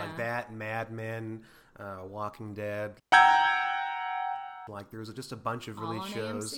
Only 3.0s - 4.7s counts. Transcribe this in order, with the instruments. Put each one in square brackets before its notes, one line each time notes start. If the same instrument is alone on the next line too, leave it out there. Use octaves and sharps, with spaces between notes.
[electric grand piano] F#5 G5 A#5 E6 G6 G#6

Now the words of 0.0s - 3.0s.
Like that, Mad Men, uh, Walking Dead.